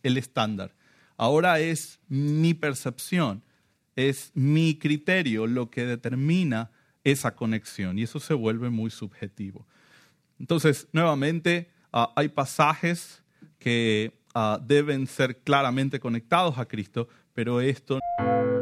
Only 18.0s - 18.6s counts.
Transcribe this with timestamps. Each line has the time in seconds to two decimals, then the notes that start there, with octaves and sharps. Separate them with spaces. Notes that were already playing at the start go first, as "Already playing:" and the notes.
Already playing: F5
18.18 A2 C3 B4